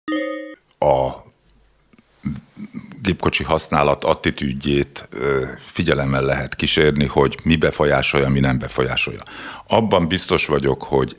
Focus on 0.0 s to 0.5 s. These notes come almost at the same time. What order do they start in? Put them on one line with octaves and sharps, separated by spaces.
D#4 C5 C#5